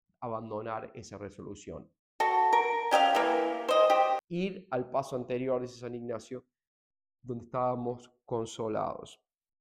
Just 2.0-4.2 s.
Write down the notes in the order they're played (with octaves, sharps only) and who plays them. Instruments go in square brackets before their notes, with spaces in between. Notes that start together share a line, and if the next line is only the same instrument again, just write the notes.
[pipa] F#4 A4
A#4
C#4 G4 D#5 F5
E3 A#3
C5 D#5
G4